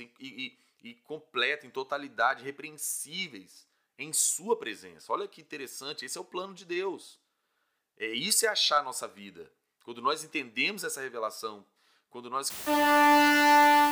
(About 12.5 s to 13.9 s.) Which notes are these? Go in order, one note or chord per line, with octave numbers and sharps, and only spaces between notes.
D4